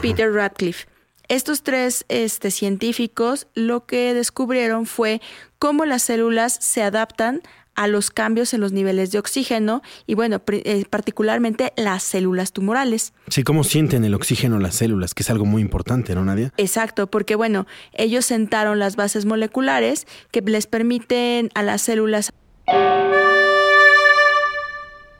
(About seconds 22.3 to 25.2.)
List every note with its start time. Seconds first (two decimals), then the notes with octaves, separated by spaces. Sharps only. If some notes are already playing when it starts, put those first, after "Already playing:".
22.68 G4 C#5 F#5
23.12 D5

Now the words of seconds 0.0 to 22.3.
Peter Radcliffe. Estos tres este, científicos lo que descubrieron fue cómo las células se adaptan a los cambios en los niveles de oxígeno y bueno, eh, particularmente las células tumorales. Sí, cómo sienten el oxígeno las células, que es algo muy importante, ¿no, Nadia? Exacto, porque bueno, ellos sentaron las bases moleculares que les permiten a las células